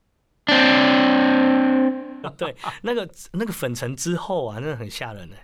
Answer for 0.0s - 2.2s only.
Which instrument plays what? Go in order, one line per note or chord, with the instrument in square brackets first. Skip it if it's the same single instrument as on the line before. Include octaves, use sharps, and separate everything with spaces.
[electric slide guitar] C4 D4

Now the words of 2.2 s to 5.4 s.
对，那个那个粉尘之后啊，真的很吓人呢。